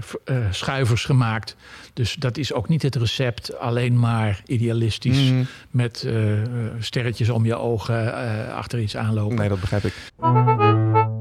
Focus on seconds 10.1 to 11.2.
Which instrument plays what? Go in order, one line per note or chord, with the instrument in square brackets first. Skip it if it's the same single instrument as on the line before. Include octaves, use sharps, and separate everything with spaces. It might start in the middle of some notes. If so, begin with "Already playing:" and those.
[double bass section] B2 [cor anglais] E4
[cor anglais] A4
A4
[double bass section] A2 [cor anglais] G#4
[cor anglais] A4